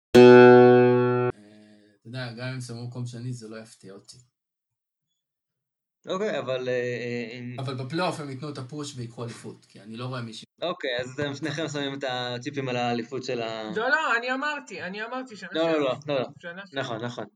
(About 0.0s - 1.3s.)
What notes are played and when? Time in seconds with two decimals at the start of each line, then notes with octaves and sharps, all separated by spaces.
0.15 B2